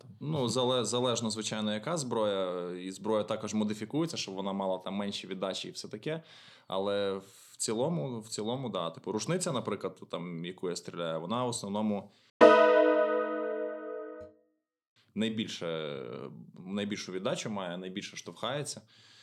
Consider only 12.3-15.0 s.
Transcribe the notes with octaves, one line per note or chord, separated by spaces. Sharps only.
A3 D#4 B4 D#5 E5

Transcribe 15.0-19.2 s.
найбільше, найбільшу віддачу має, найбільше штовхається.